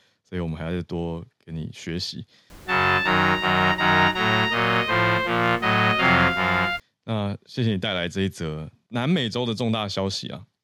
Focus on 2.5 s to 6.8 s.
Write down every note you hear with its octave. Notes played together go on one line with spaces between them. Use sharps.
F#2 C#3 F#3 A5
F#2 D#3 F#3 A#5
F#2 D#3 F#3
F#2 D#3 F#3 A#5
A2 F#3 A#5
A#2 F#3 D#5
A2 F3 C5
A#2 F3
A2 F#3 D#5
F2 C3 F#3 F5
F#2 F3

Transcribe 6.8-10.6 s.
那谢谢你带来这一则南美洲的重大消息啊，